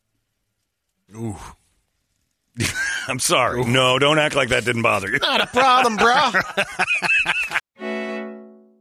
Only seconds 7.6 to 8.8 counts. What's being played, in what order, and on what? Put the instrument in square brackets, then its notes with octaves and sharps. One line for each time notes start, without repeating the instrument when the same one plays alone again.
[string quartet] A3 C#4 F#4 B4 E5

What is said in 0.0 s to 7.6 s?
Ooh. I'm sorry. No, don't act like that didn't bother you. Not a problem, bro.